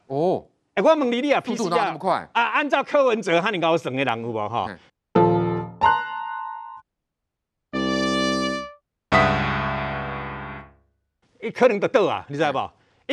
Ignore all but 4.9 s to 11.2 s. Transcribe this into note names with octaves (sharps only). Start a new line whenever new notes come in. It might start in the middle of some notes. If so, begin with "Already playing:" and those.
D#1 F3 A4
A5 A#5 C6 F#6
C2 D5
C#2 G2 E5 F#5 D#6 B6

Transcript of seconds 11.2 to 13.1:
一可能得到啊，你知道不？